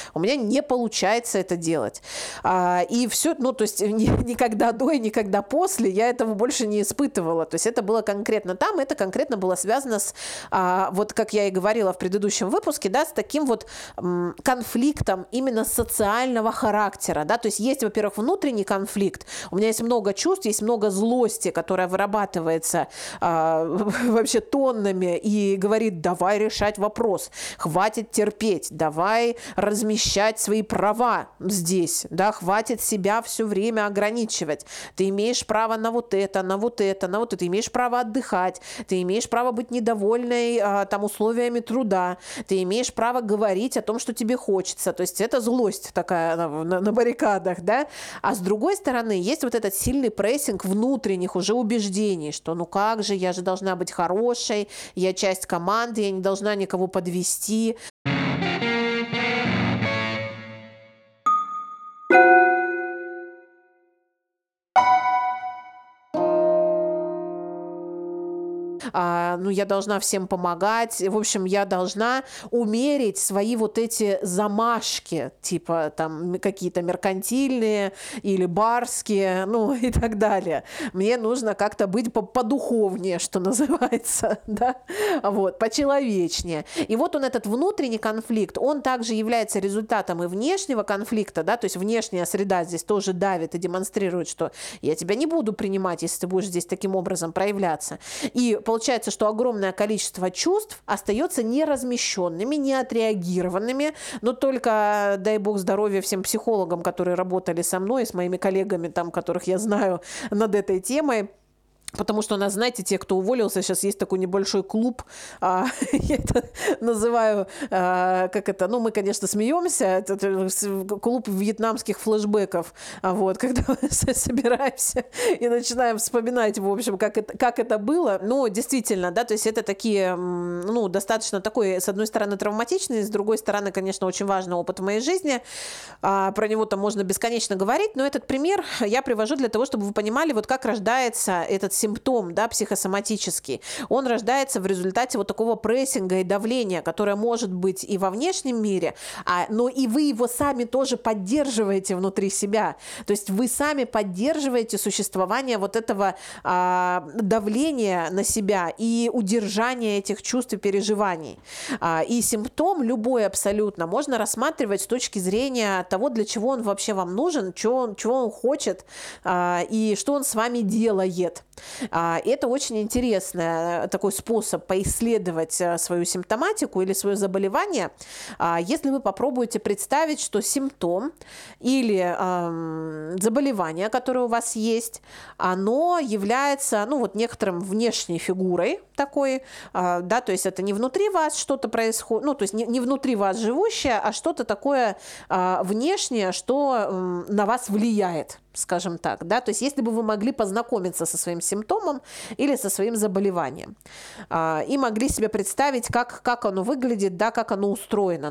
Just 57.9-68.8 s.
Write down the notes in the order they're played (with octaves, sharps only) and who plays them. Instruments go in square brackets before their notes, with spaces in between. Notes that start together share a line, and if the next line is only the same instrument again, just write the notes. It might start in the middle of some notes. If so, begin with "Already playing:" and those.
[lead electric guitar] F2 C#3
F4 G4
A#3
A#3 B3
F#2 A#2
A2 C#5
[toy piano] D#6
[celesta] F4 F#6 D#7 [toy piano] F#4 C5 F#5
[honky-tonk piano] F#5 B5
[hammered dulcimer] F3 D#4